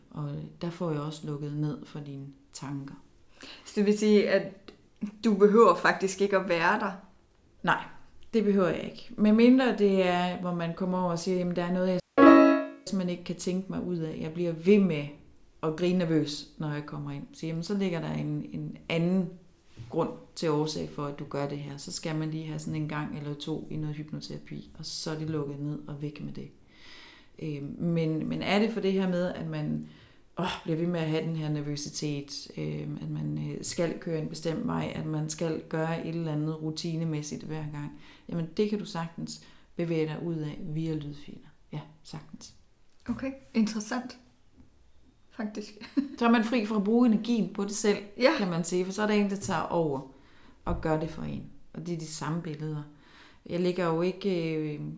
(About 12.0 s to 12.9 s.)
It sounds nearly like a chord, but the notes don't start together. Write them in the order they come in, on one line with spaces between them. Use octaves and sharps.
C#4 E4 D#5